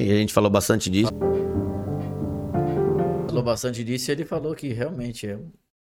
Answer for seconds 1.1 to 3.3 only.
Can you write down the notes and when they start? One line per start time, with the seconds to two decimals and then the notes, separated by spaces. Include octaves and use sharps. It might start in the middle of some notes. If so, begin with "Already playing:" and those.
Already playing: E1
1.21 F2 G3 G4
1.55 G1
1.87 D3
2.21 E1
2.54 D3 F3 F4
2.76 G3 G4
2.87 E2
2.98 F3 F4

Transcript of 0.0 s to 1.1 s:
E a gente falou bastante disso.